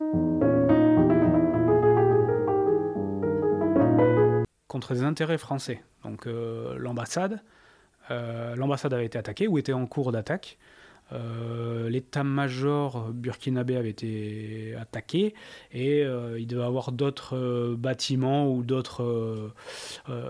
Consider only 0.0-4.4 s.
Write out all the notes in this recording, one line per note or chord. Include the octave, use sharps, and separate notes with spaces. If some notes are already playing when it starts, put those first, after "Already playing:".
Already playing: D#4
E2
A#2 C#4
A#2 D#4
E2 G4
E4
E2 D#4
E4
A#2 E4
G#4
A#2 G#4
G4
G#2 G#4
A#4
G#2
G4
E3 G#4
G2
D#3 A#4
G#4
G2
E4
C#4
A#2 D#4
B4
A#2
G#4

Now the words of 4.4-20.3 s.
contre les intérêts français. Donc euh, l'ambassade, euh, l'ambassade avait été attaquée ou était en cours d'attaque. L'état-major burkinabé avait été attaqué et il devait avoir d'autres bâtiments ou d'autres